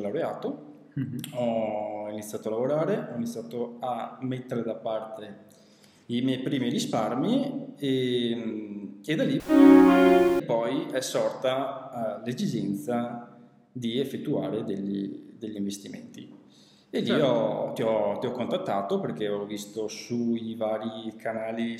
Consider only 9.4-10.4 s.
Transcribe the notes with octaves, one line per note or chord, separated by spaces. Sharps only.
F#3 C#4 D#4
F4